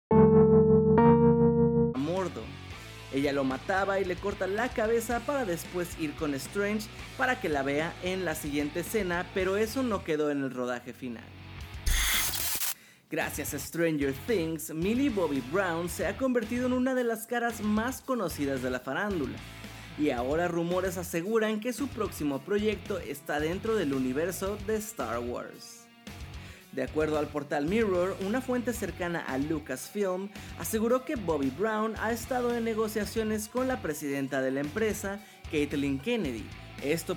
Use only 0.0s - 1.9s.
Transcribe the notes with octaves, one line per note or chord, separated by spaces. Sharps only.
F2 D#3 G3 A3 A4
D#2 D3 F3 A#3 A#4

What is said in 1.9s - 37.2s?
a Mordo. Ella lo mataba y le corta la cabeza para después ir con Strange para que la vea en la siguiente escena, pero eso no quedó en el rodaje final. Gracias a Stranger Things, Millie Bobby Brown se ha convertido en una de las caras más conocidas de la farándula. Y ahora rumores aseguran que su próximo proyecto está dentro del universo de Star Wars. De acuerdo al portal Mirror, una fuente cercana a Lucasfilm aseguró que Bobby Brown ha estado en negociaciones con la presidenta de la empresa, Caitlin Kennedy, esto